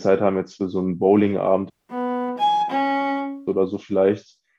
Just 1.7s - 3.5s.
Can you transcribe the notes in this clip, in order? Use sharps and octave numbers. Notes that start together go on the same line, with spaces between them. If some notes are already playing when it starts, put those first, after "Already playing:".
B3
G#5
C#4